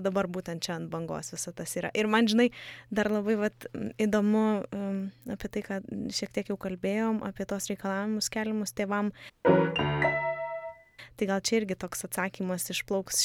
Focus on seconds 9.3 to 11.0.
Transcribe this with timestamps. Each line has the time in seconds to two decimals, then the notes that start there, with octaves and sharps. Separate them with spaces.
9.45 E3 F#3 C#4 A#4 B4
9.76 D2 F7
10.02 E5 A#5 B6